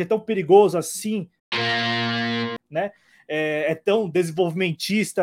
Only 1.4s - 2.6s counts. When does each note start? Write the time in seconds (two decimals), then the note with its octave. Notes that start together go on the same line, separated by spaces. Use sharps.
1.53 A#2 A#3